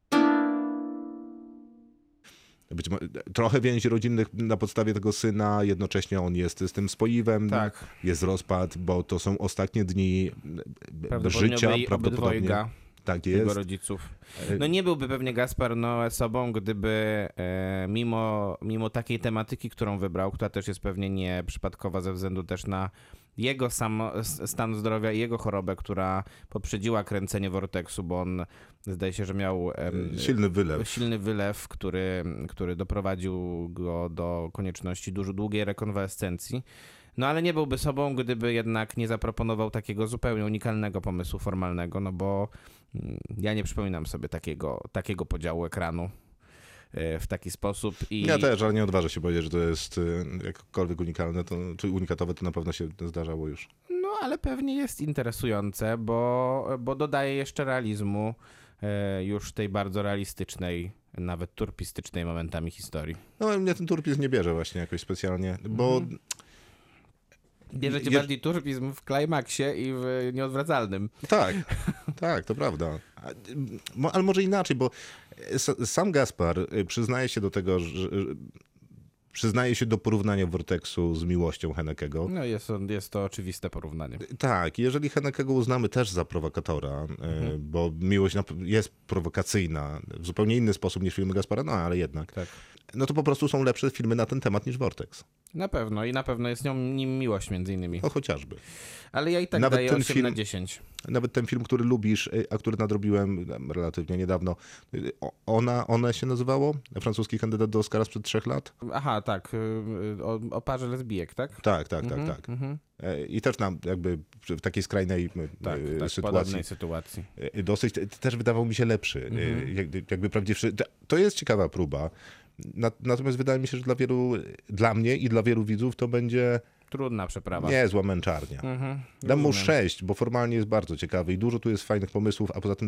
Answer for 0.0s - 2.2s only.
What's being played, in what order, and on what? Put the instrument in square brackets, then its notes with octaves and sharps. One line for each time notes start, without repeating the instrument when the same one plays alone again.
[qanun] A#3 B3 D4 E4